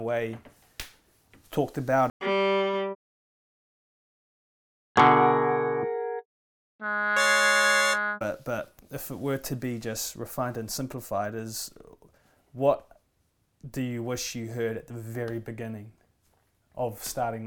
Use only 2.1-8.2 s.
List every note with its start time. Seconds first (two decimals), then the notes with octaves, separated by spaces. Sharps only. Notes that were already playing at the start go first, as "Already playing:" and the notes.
2.21 G3
4.97 B2 D3 G#4 A#4 F#5
6.83 G#3
7.17 C#5 A6 C7